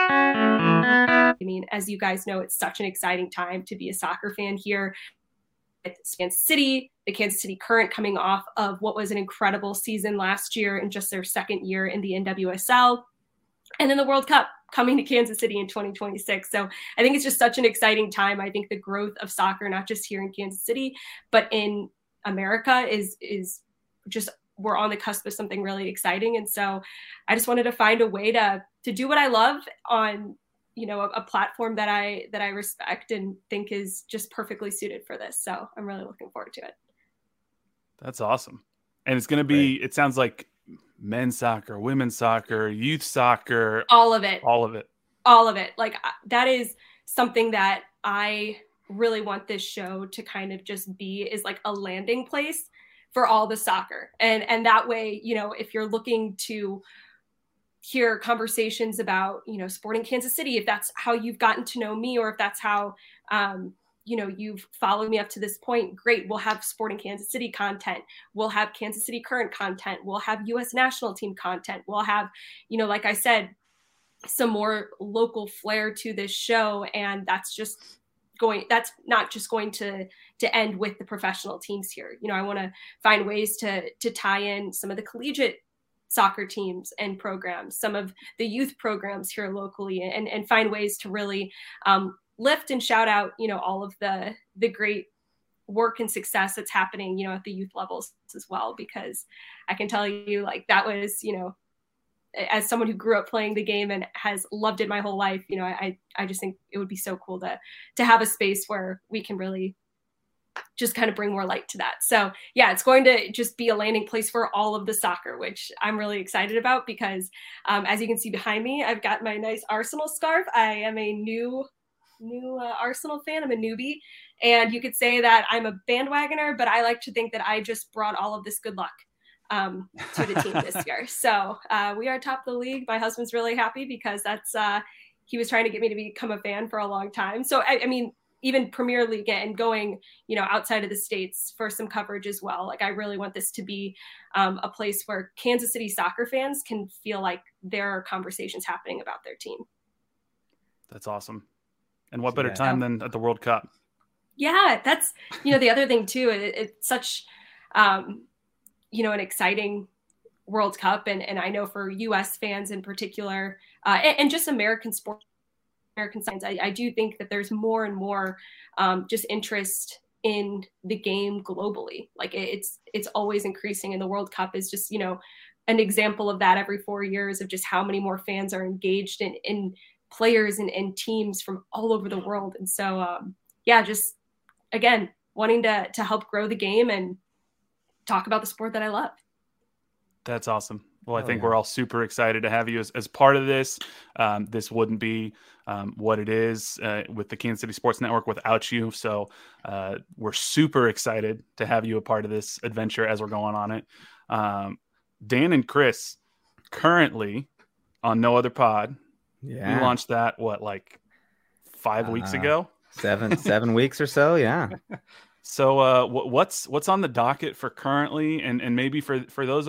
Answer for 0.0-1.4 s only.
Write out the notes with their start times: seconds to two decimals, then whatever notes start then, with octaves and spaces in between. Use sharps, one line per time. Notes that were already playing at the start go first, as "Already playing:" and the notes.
Already playing: F#4
0.09 C#4
0.34 A3
0.59 E3
0.83 B3
1.08 B3 E4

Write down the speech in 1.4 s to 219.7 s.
I mean, as you guys know, it's such an exciting time to be a soccer fan here. It's Kansas City, the Kansas City Current coming off of what was an incredible season last year and just their second year in the NWSL. And then the World Cup coming to Kansas City in 2026. So I think it's just such an exciting time. I think the growth of soccer, not just here in Kansas City, but in America, is is just we're on the cusp of something really exciting. And so I just wanted to find a way to to do what I love on you know a, a platform that I that I respect and think is just perfectly suited for this. So I'm really looking forward to it. That's awesome. And it's going to be, it sounds like men's soccer, women's soccer, youth soccer, all of it. All of it. All of it. Like that is something that I really want this show to kind of just be is like a landing place for all the soccer. And and that way, you know, if you're looking to hear conversations about, you know, sporting Kansas City, if that's how you've gotten to know me or if that's how um you know you've followed me up to this point great we'll have sporting kansas city content. We'll have kansas city current content. We'll have us national team content. We'll have you know like i said some more local flair to this show and that's just going that's not just going to to end with the professional teams here. You know i want to find ways to to tie in some of the collegiate soccer teams and programs some of the youth programs here locally and and find ways to really um, lift and shout out, you know, all of the the great work and success that's happening, you know, at the youth levels as well. Because I can tell you, like that was, you know, as someone who grew up playing the game and has loved it my whole life, you know, I I just think it would be so cool to to have a space where we can really just kind of bring more light to that. So yeah, it's going to just be a landing place for all of the soccer, which I'm really excited about because um, as you can see behind me, I've got my nice Arsenal scarf. I am a new new uh, Arsenal fan. I'm a newbie, and you could say that I'm a bandwagoner, but I like to think that I just brought all of this good luck um, to the team this year. So uh, we are top of the league. My husband's really happy because that's uh, he was trying to get me to become a fan for a long time. So I, I mean, even Premier League and going, you know, outside of the states for some coverage as well. Like I really want this to be um, a place where Kansas City soccer fans can feel like there are conversations happening about their team. That's awesome. And what better yeah. time than at the World Cup? Yeah, that's you know the other thing too. It, it's such um, you know an exciting World Cup, and and I know for U.S. fans in particular, uh, and, and, just American sports, American science, I, I, do think that there's more and more um, just interest in the game globally. Like it, it's it's always increasing, and the World Cup is just you know an example of that every four years of just how many more fans are engaged in in players and, and teams from all over the world. And so, um, yeah, just again, wanting to, to help grow the game and talk about the sport that I love. That's awesome. Well, I think yeah. we're all super excited to have you as, as part of this. Um, this wouldn't be um, what it is uh, with the Kansas City Sports Network without you. So uh, we're super excited to have you a part of this adventure as we're going on it. Um, Dan and Chris currently on No Other Pod yeah. We launched that what like five uh, weeks ago? Seven seven weeks or so, yeah. So uh, what's what's on the docket for currently, and and maybe for for those